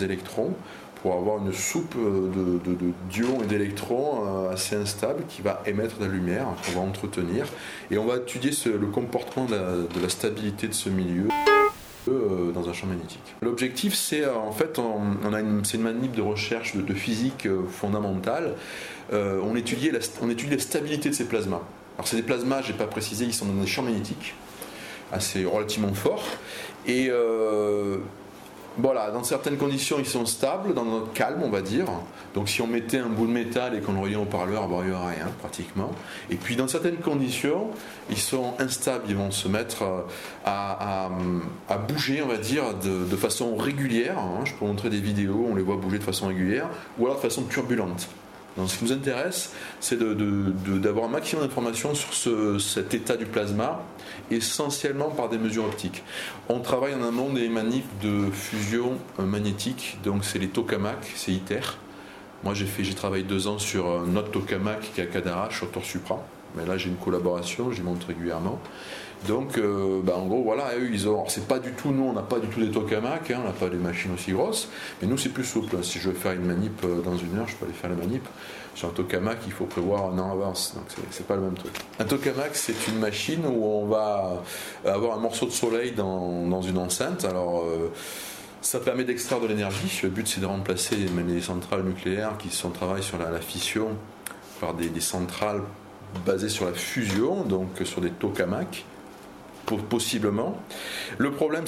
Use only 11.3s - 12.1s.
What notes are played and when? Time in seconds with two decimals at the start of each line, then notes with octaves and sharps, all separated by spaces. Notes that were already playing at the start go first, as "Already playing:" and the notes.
Already playing: D4
11.46 G#4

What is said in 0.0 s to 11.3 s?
électrons pour avoir une soupe de, d'ions et d'électrons euh, assez instable qui va émettre de la lumière, qu'on va entretenir. Et on va étudier le comportement de la, stabilité de ce milieu